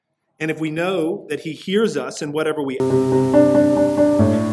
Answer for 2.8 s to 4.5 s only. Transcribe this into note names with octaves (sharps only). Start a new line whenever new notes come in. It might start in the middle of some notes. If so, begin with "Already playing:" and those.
Already playing: C3
C3
C3
D4
D4
D4
D4
A2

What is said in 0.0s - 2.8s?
And if we know that he hears us in whatever we